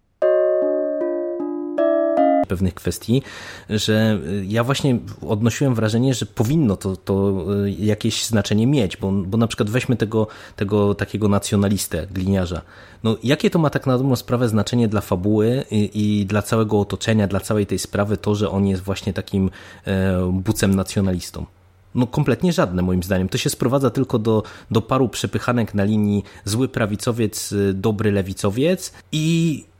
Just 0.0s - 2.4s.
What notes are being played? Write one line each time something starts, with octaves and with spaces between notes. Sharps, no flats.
F#4 C#5 D#5
D4
F4
D4
E4 D5 E5
C#4 D#5 F5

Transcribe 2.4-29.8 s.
pewnych kwestii, że ja właśnie odnosiłem wrażenie, że powinno to, to jakieś znaczenie mieć, bo, bo na przykład weźmy tego, tego takiego nacjonalistę, gliniarza. No, jakie to ma tak na dobrą sprawę znaczenie dla fabuły i, i, dla całego otoczenia, dla całej tej sprawy to, że on jest właśnie takim e, bucem nacjonalistą? No kompletnie żadne moim zdaniem. To się sprowadza tylko do, do paru przepychanek na linii zły prawicowiec, dobry lewicowiec i